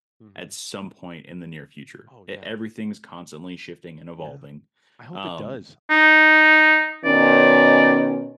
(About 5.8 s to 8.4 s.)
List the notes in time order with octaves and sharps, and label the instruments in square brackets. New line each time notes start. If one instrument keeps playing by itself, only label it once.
[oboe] D#4
[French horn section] B2 D#3 C#4 [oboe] D5